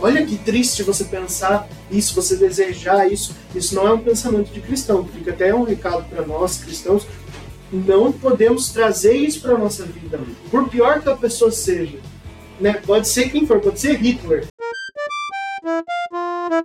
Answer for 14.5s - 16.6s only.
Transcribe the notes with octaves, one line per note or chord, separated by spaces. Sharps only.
A#4
G6
D5
D6
G5
E4
F5
F4
E4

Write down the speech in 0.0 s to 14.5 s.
Olha que triste você pensar isso, você desejar isso. Isso não é um pensamento de cristão. Fica até um recado para nós cristãos. Não podemos trazer isso para nossa vida. Por pior que a pessoa seja, né? Pode ser quem for, pode ser Hitler.